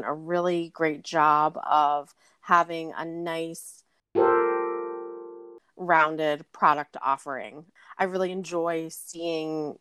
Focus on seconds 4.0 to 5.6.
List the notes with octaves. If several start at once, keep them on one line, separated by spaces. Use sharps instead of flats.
F4 G4 A4 A#4 C5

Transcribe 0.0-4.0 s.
a really great job of having a nice,